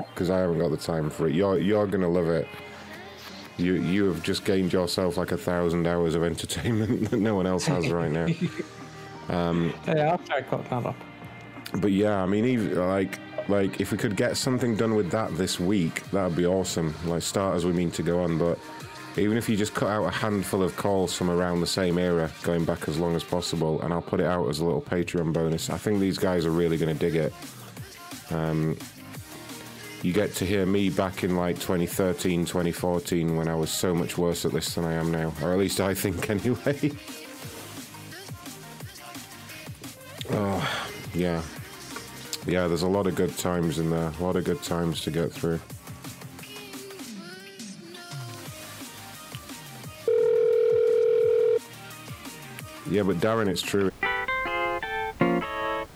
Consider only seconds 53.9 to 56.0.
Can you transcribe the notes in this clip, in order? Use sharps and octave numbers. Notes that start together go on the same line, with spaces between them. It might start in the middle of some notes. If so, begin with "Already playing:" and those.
G4 A4 B4
C5
F4 G#4 C5
A4 G5 A5
F3 A#3 C#4 F4
E4 A4 C#5 D#5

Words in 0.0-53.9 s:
Because I haven't got the time for it. You're you're going to love it. You you have just gained yourself like a thousand hours of entertainment that no one else has right now. Um, Yeah, I'll try cutting that up. but yeah, I mean, even, like like if we could get something done with that this week, that'd be awesome. Like start as we mean to go on, but even if you just cut out a handful of calls from around the same era, going back as long as possible, and I'll put it out as a little Patreon bonus. I think these guys are really going to dig it. Um, you get to hear me back in like 2013, 2014 when I was so much worse at this than I am now. Or at least I think anyway. oh, yeah. Yeah, there's a lot of good times in there. A lot of good times to get through. Yeah, but Darren, it's true.